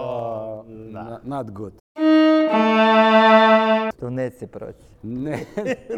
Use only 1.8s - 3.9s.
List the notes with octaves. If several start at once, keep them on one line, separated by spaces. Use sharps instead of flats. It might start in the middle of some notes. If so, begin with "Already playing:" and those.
D#4
A3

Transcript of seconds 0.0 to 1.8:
To, Da. na- not good.